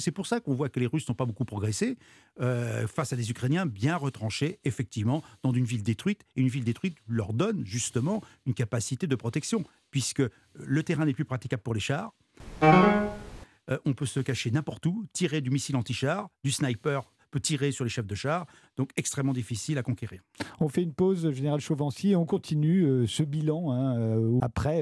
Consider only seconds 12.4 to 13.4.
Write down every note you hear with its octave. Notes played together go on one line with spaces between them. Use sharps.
D#3
F#3
G#3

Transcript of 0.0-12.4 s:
C'est pour ça qu'on voit que les Russes n'ont pas beaucoup progressé euh, face à des Ukrainiens bien retranchés, effectivement, dans une ville détruite. Et une ville détruite leur donne justement une capacité de protection, puisque le terrain n'est plus praticable pour les chars.